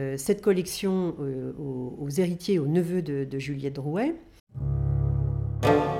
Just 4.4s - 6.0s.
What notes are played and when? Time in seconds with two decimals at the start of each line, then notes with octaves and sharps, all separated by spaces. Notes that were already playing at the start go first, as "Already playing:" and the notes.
4.53 C#2 G#2
5.63 B2 D3 F3 C#4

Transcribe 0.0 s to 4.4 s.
cette collection aux, héritiers, aux neveux de, Juliette Drouet.